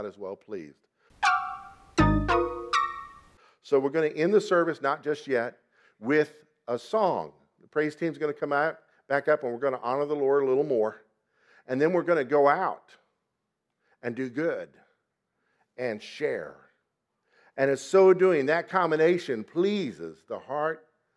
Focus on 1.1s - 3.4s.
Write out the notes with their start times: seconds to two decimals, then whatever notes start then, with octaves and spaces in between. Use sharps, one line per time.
1.23 F#5 G5 C#6 D6 E6 F6
1.98 G#1 D4 D#4 D#6 A6
2.29 F4 A#4 B4 C#6 D#6
2.73 C#6 D6 E6 A#6